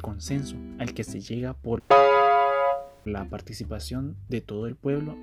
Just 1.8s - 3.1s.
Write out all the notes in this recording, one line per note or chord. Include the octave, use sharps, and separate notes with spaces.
G#4 C#5 F5 B5 D#6